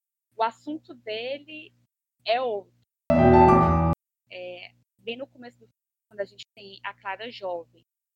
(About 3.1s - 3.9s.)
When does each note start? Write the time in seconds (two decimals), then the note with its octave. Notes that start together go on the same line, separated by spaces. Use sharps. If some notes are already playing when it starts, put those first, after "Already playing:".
Already playing: E2 D5 E5
3.18 B2 G5
3.33 A5
3.48 E2 D6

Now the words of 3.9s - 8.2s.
É, bem no começo do filme, quando a gente tem a Clara jovem